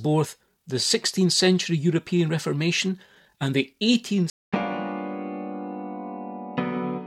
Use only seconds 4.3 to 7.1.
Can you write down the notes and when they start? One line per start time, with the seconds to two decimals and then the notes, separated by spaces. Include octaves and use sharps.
4.54 G3 A#3 B3 C#4 D4 F4
6.58 D3 F#3 B3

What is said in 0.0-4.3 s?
both the 16th century European Reformation and the 18th